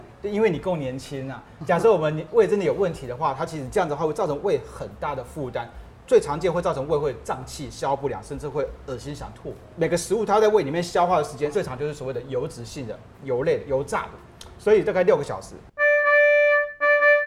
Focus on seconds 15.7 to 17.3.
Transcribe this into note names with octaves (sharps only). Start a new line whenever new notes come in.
D5
D5
D5
D5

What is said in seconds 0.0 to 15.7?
因为你够年轻啊。假设我们胃真的有问题的话，它其实这样子的话会造成胃很大的负担。最常见会造成胃会胀气、消化不良，甚至会恶心想吐。每个食物它在胃里面消化的时间最长就是所谓的油脂性的、油类的、油炸的，所以大概六个小时